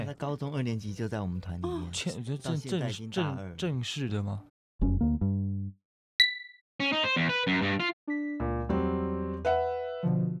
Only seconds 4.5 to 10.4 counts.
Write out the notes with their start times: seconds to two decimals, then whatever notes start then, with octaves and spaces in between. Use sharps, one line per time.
4.81 F1 F#2 C#4
5.01 D2 A#3
5.21 G2
6.20 B6
6.80 C#4
6.92 D#4
7.04 C5
7.16 E2
7.29 B4
7.47 F#2
7.62 G2
7.80 F4
8.08 D4 B6
8.40 C#2 A#2
8.69 E2 F#3 G3 C4
9.45 B4 E5 F#5
10.03 B2 D3 F3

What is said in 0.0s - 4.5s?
他高中二年级就在我们团里面，我觉得正正正正式的吗？